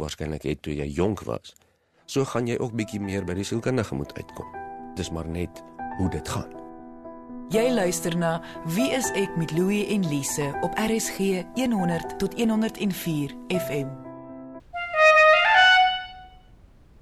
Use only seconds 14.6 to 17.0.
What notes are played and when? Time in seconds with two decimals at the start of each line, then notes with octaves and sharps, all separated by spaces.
14.74 F5
14.94 D#5
15.14 D#5
15.33 F5
15.45 A5
15.55 F#5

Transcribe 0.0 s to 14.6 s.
waarskynlik het toe jy jonk was, so gaan jy ook bietjie meer by die sielkundige moet uitkom. Dis maar net hoe dit gaan. Jy luister na Wie is ek met Louie en Lise op RSG 100 tot 104 FM.